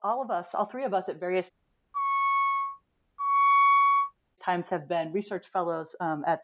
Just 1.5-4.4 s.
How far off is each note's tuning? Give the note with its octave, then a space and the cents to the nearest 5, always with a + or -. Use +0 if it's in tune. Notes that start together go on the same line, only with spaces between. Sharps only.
C#6 -10
C#6 +15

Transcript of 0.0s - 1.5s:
all of us, all three of us at various